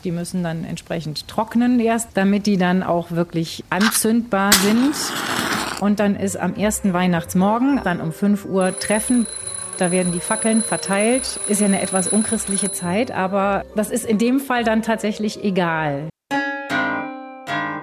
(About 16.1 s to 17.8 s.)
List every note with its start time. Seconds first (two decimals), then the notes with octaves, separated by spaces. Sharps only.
16.31 C#4
16.70 G2 D#3 G#3 C4
17.47 G2 D#3 G#3